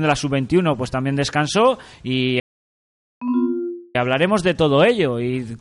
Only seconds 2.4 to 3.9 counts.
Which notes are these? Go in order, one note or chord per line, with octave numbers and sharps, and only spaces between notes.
B3
C4
F4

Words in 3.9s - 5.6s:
hablaremos de todo ello. Y